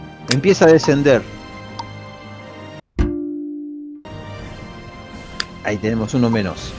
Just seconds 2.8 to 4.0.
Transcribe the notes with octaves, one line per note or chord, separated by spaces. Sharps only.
D4 F4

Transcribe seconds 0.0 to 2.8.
empieza a descender.